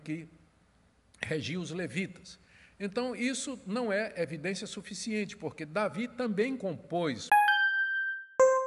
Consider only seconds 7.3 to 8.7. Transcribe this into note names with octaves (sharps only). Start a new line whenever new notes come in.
G#5
G6
C5